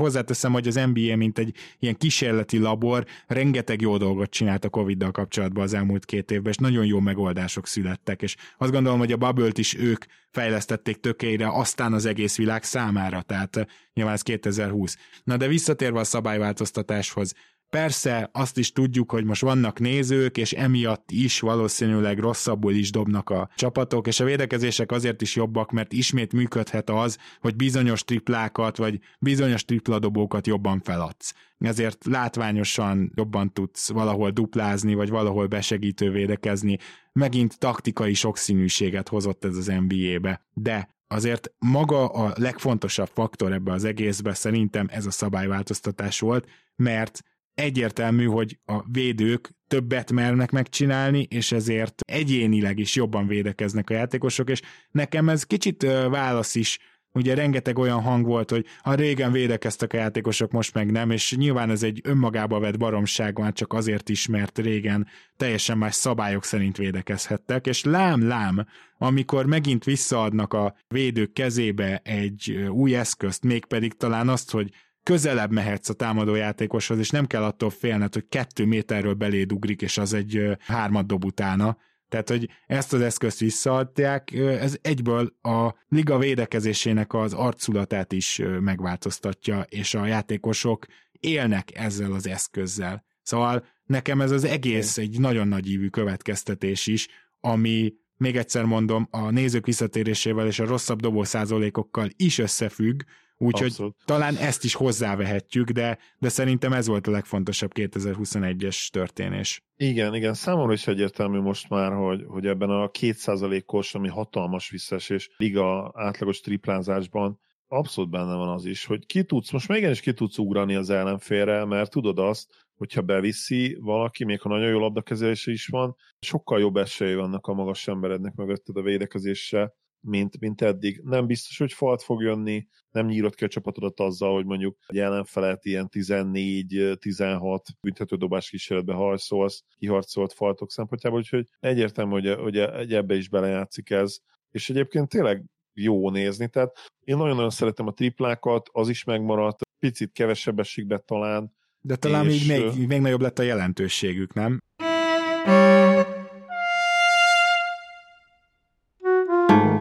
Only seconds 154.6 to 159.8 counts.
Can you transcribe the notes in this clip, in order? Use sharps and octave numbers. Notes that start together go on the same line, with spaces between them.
E4
G3 C#5
F5
F#4
F4
G#2 A3
D#3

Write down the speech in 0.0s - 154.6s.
hozzáteszem, hogy az NBA, mint egy ilyen kísérleti labor, rengeteg jó dolgot csinált a Covid-dal kapcsolatban az elmúlt két évben, és nagyon jó megoldások születtek, és azt gondolom, hogy a bubble is ők fejlesztették tökélyre, aztán az egész világ számára, tehát nyilván ez 2020. Na de visszatérve a szabályváltoztatáshoz, Persze azt is tudjuk, hogy most vannak nézők, és emiatt is valószínűleg rosszabbul is dobnak a csapatok, és a védekezések azért is jobbak, mert ismét működhet az, hogy bizonyos triplákat, vagy bizonyos tripladobókat jobban feladsz. Ezért látványosan jobban tudsz valahol duplázni, vagy valahol besegítő védekezni. Megint taktikai sokszínűséget hozott ez az NBA-be. De azért maga a legfontosabb faktor ebbe az egészbe szerintem ez a szabályváltoztatás volt, mert egyértelmű, hogy a védők többet mernek megcsinálni, és ezért egyénileg is jobban védekeznek a játékosok, és nekem ez kicsit válasz is. Ugye rengeteg olyan hang volt, hogy ha régen védekeztek a játékosok, most meg nem, és nyilván ez egy önmagába vett baromság már csak azért is, mert régen teljesen más szabályok szerint védekezhettek, és lám-lám, amikor megint visszaadnak a védők kezébe egy új eszközt, mégpedig talán azt, hogy közelebb mehetsz a támadójátékoshoz, és nem kell attól félned, hogy kettő méterről beléd ugrik, és az egy hármat dob utána. Tehát, hogy ezt az eszközt visszaadják, ez egyből a liga védekezésének az arculatát is megváltoztatja, és a játékosok élnek ezzel az eszközzel. Szóval nekem ez az egész egy nagyon nagy ívű következtetés is, ami még egyszer mondom, a nézők visszatérésével és a rosszabb dobó százalékokkal is összefügg, Úgyhogy talán ezt is hozzávehetjük, de, de szerintem ez volt a legfontosabb 2021-es történés. Igen, igen, számomra is egyértelmű most már, hogy, hogy ebben a kétszázalékos, ami hatalmas visszaesés liga átlagos triplázásban abszolút benne van az is, hogy ki tudsz, most még is ki tudsz ugrani az ellenfélre, mert tudod azt, hogyha beviszi valaki, még ha nagyon jó labdakezelése is van, sokkal jobb esélye vannak a magas emberednek mögötted a védekezésre, mint, mint eddig. Nem biztos, hogy falt fog jönni, nem nyírod ki a csapatodat azzal, hogy mondjuk egy ellenfelet ilyen 14-16 büntetődobás kísérletbe harcolsz, kiharcolt faltok szempontjából, úgyhogy egyértelmű, hogy, hogy ebbe is belejátszik ez. És egyébként tényleg jó nézni, tehát én nagyon-nagyon szeretem a triplákat, az is megmaradt, picit kevesebb esik talán, de talán és, még, még, még nagyobb lett a jelentőségük, nem?